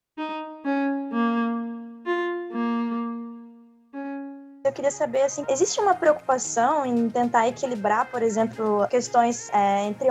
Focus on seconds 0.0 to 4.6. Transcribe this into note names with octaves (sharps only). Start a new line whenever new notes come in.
D#4
C#4
A#3
F4
A#3
C#4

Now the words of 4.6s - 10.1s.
Eu queria saber, assim, existe uma preocupação em tentar equilibrar, por exemplo, questões é, entre